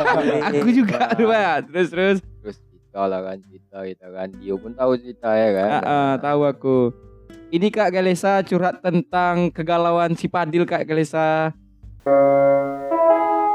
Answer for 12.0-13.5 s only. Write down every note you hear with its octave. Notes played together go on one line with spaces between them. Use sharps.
C#3
E4
G#4